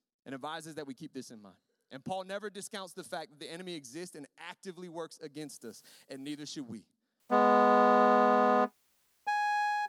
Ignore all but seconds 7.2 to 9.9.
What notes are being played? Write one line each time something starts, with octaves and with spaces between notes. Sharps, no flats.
G#3 B3
G#5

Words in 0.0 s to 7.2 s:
and advises that we keep this in mind. And Paul never discounts the fact that the enemy exists and actively works against us, and neither should we.